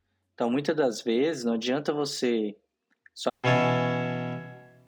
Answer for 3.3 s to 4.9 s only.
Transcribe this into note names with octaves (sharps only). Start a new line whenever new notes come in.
B2 E3 C#4 C#5 E5 A5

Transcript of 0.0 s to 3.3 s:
Então, muitas das vezes, não adianta você só